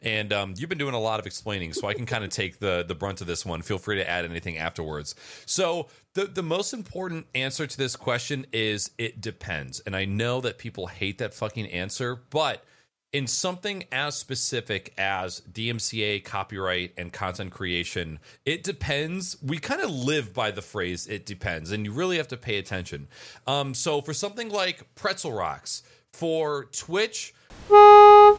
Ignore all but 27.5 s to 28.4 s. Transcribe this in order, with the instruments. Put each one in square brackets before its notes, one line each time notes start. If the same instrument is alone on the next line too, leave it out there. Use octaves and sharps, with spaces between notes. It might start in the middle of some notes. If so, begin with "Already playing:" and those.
[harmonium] G#4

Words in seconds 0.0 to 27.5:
And um, you've been doing a lot of explaining, so I can kind of take the the brunt of this one. Feel free to add anything afterwards. So the the most important answer to this question is it depends. And I know that people hate that fucking answer, but in something as specific as DMCA, copyright, and content creation, it depends. We kind of live by the phrase "it depends," and you really have to pay attention. Um, so, for something like Pretzel Rocks, for Twitch,